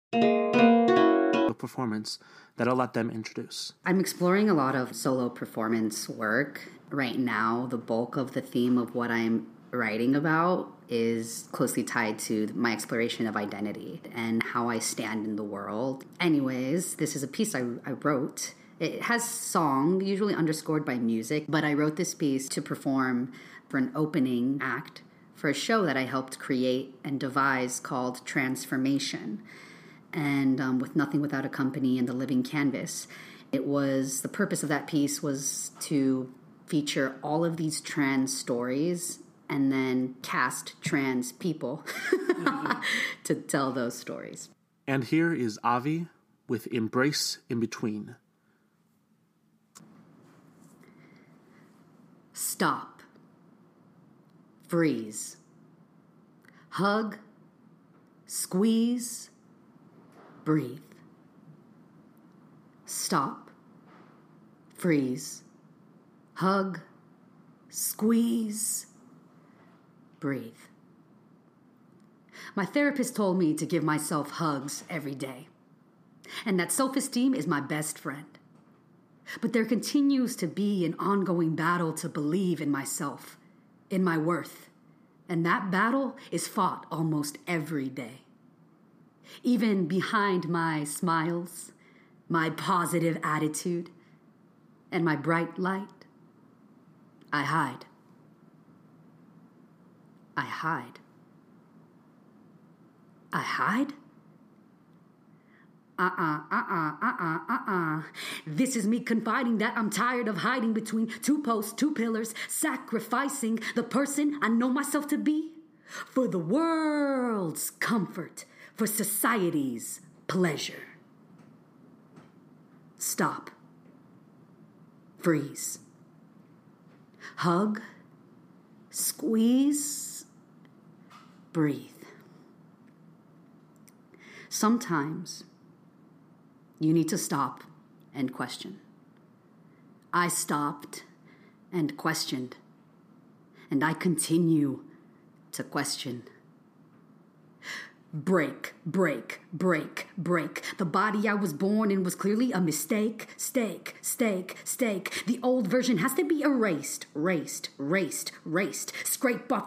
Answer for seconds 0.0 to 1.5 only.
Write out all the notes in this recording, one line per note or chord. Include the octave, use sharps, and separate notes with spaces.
A#3
G#3
B3
A#3
F#4
C#4 E4
C#4 E4